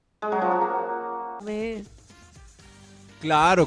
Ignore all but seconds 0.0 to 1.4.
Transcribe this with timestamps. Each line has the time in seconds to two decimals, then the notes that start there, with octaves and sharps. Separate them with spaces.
0.22 G#3
0.32 F#3
0.42 F3
0.51 F#4
0.61 A#3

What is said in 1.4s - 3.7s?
me... Claro,